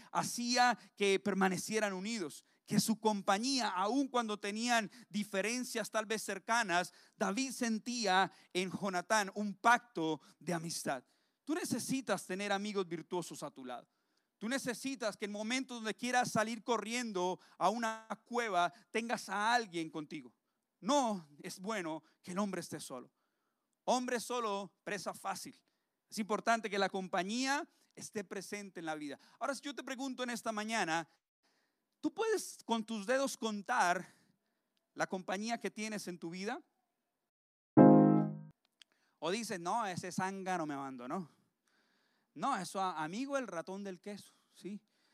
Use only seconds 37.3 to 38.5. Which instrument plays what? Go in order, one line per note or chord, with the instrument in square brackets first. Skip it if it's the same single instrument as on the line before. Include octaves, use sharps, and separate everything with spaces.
[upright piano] D#3 G#3 C4 F4 C5